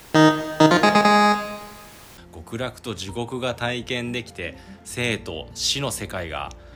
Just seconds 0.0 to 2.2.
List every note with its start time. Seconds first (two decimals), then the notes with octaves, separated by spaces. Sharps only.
0.14 D#3 D#4
0.60 D#3 D#4
0.71 F3 F4
0.83 G#3 G#4
0.95 G#3 G#4
1.05 G#3 G#4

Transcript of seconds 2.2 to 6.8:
極楽と地獄が体験できて生と死の世界が